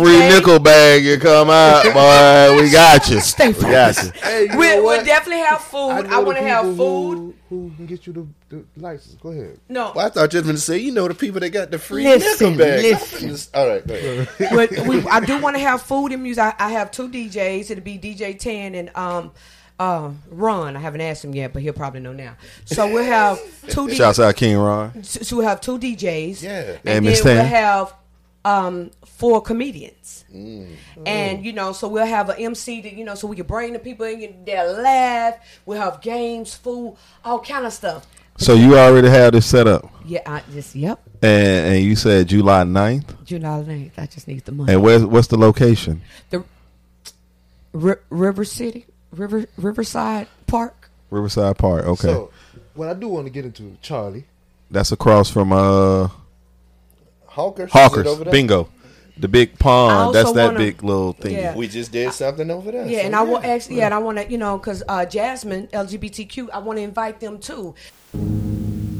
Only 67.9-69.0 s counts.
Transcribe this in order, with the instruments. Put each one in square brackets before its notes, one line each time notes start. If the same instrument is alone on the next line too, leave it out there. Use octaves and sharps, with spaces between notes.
[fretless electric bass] A1 D#2 G#2